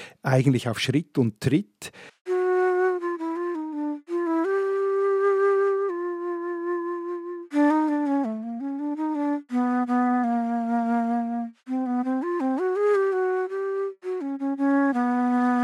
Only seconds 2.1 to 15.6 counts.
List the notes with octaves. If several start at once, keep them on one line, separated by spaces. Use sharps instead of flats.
F#4
F4
E4
F4
D#4
D4
F4
E4
G4
F4
D4
D#4
D4
C#4
A3
A#3
C#4
D4
D#4
D4
B3
B3
A#3
C4
B3
C4
F4
C4
F#4
G#4
G4
F#4
G4
F#4
C#4
C#4
C#4
B3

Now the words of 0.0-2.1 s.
eigentlich auf Schritt und Tritt.